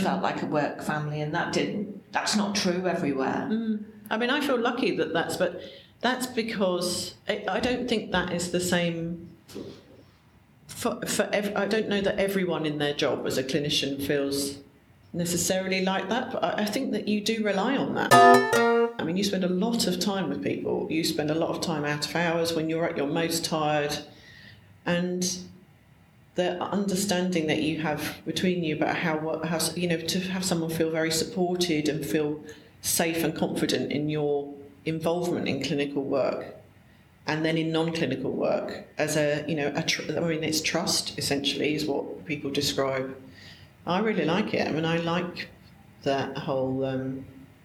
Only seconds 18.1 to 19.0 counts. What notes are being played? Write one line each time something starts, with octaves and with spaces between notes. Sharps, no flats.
B3 F4 G4 A5
A4
A#3 A#4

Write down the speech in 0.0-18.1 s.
felt like a work family, and that didn't. That's not true everywhere. Mm. I mean, I feel lucky that that's, but that's because I don't think that is the same. For, for ev- I don't know that everyone in their job as a clinician feels necessarily like that, but I, I think that you do rely on that.